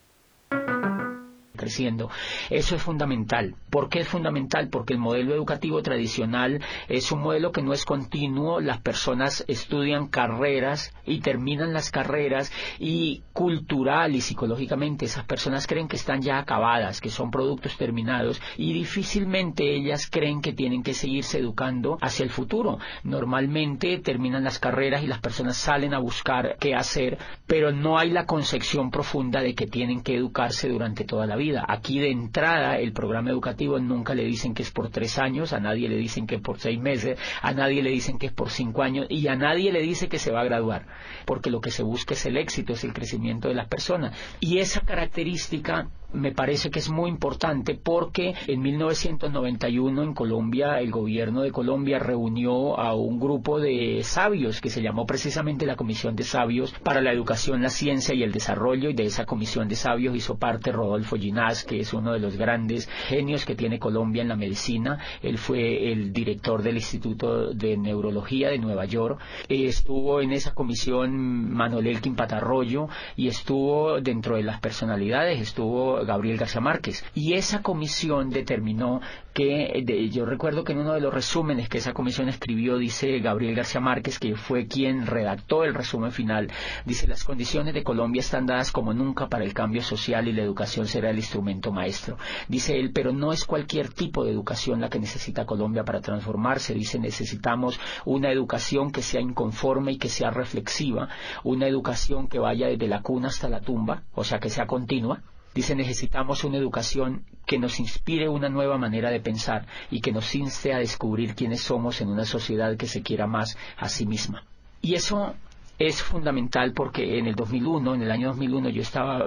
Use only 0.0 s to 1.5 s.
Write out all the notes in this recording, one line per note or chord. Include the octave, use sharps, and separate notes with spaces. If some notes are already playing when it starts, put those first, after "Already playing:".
C#4
B3
G3
B3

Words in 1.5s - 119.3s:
creciendo. Eso es fundamental. ¿Por qué es fundamental? Porque el modelo educativo tradicional es un modelo que no es continuo, las personas estudian carreras y terminan las carreras y cultural y psicológicamente esas personas creen que están ya acabadas, que son productos terminados y difícilmente ellas creen que tienen que seguirse educando hacia el futuro. Normalmente terminan las carreras y las personas salen a buscar qué hacer, pero no hay la concepción profunda de que tienen que educarse durante toda la vida. Aquí de entrada el programa educativo nunca le dicen que es por tres a nadie le dicen que es por seis meses, a nadie le dicen que es por cinco años y a nadie le dice que se va a graduar, porque lo que se busca es el éxito, es el crecimiento de las personas. Y esa característica me parece que es muy importante porque en 1991 en Colombia el gobierno de Colombia reunió a un grupo de sabios que se llamó precisamente la Comisión de Sabios para la Educación, la Ciencia y el Desarrollo y de esa Comisión de Sabios hizo parte Rodolfo Ginás que es uno de los grandes genios que tiene Colombia en la medicina. Él fue el director del Instituto de Neurología de Nueva York. Estuvo en esa comisión Manuel Elkin Patarroyo y estuvo dentro de las personalidades, estuvo Gabriel García Márquez. Y esa comisión determinó que, yo recuerdo que en uno de los resúmenes que esa comisión escribió, dice Gabriel García Márquez, que fue quien redactó el resumen final, dice, las condiciones de Colombia están dadas como nunca para el cambio social y la educación será el instrumento maestro. Dice él, pero no es cualquier tipo de educación la que necesita Colombia para transformarse. Dice, necesitamos una educación que sea inconforme y que sea reflexiva, una educación que vaya desde la cuna hasta la tumba, o sea, que sea continua, Dice, necesitamos una educación que nos inspire una nueva manera de pensar y que nos inste a descubrir quiénes somos en una sociedad que se quiera más a sí misma. Y eso es fundamental porque en el 2001, en el año 2001, yo estaba